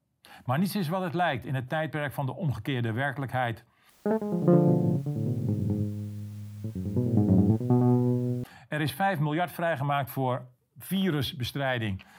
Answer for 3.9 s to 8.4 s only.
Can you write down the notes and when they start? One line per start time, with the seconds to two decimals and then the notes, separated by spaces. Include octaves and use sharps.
4.06 G#3
4.11 A3
4.22 G#3
4.32 F3
4.42 D3
4.48 F3
4.53 D3
4.67 B2
4.81 A2
4.95 C#3
5.06 D3
5.16 A2
5.27 B2
5.38 G#2
5.49 G#2
5.59 F#2
5.70 G#2
6.64 A2
6.75 F#2
6.85 G#2
6.96 B2
7.06 A2
7.17 G#2
7.28 F#2
7.38 G#2
7.50 A2
7.60 B2
7.70 B2
7.81 B2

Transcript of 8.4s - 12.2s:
Er is 5 miljard vrijgemaakt voor virusbestrijding.